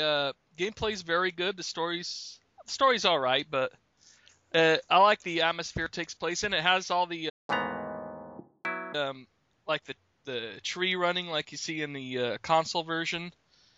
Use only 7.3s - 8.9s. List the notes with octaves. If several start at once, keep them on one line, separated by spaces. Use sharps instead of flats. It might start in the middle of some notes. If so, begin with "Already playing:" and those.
D#2 G#2 E3 A3 B3 A#5
F#3 B3 E4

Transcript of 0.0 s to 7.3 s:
uh gameplay's very good. The story's the story's all right, but uh, I like the atmosphere takes place in. It has all the